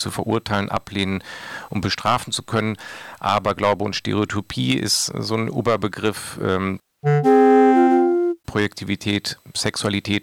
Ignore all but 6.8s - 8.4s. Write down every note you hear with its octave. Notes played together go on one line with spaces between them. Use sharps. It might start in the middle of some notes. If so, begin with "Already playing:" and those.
D3
C4 G#4
F4
F4